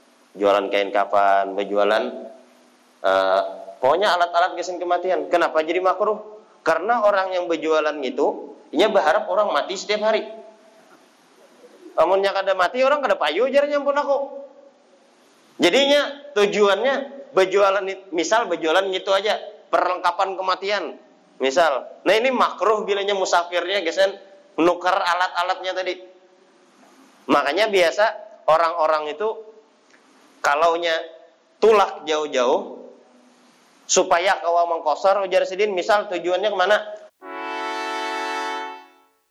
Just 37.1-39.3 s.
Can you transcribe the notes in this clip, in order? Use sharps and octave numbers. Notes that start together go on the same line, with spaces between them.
C#4 E4 F#4 A4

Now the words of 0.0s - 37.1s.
Jualan kain kafan berjualan uh, pokoknya alat-alat gesen kematian. Kenapa jadi makruh? Karena orang yang berjualan itu ini berharap orang mati setiap hari. Amunnya kada mati orang kada payu jarnya pun aku. Jadinya tujuannya berjualan misal berjualan gitu aja perlengkapan kematian. Misal nah ini makruh bilanya musafirnya gesen menukar alat-alatnya tadi makanya biasa orang-orang itu kalaunya tulak jauh-jauh supaya kau mengkosor ujar sidin misal tujuannya ke mana?